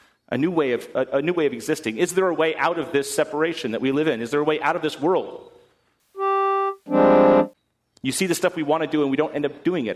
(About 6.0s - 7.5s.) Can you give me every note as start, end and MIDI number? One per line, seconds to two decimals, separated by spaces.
6.17 6.69 67
6.89 7.40 53
6.89 7.40 55
6.89 7.40 56
6.89 7.40 60
6.89 7.40 62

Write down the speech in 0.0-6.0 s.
a new way of, a, a new way of existing. Is there a way out of this separation that we live in? Is there a way out of this world?